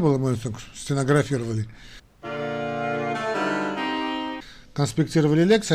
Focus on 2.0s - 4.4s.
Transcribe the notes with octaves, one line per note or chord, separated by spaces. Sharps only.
A#2 D3 F4
A3
D3 F#3 G3 B3 D#4 F4
C4 D#4 G4